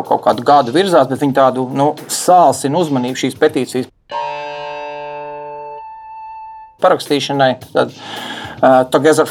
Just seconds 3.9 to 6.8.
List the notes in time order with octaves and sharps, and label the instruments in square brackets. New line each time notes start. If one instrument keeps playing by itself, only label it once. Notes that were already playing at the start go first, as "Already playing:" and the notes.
[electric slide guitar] A4 D5 [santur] C5 A#5 [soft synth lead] A5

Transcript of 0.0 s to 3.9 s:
kaut kādu gadu virzās, bet viņi tādu nu, sāsina uzmanību šīs petīcijas